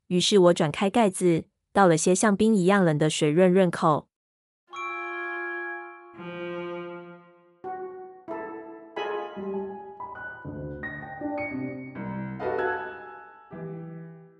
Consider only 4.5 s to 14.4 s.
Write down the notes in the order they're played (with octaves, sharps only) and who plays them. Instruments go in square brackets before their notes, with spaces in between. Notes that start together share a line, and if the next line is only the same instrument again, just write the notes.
[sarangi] F4 [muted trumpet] G#5 [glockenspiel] C#6 E6 D7
[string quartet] F3
[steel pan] F#4
E4 A4
F4 G#4 A4 D#5 G#5 B5
[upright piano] G3
G#5
B5
F#6
D2
A#6
G5
D4
C#7
C3
C2
F#4 G4 A4 B4 D#5 F5
G#5 A5 E6 F#6 G#6
E3 G4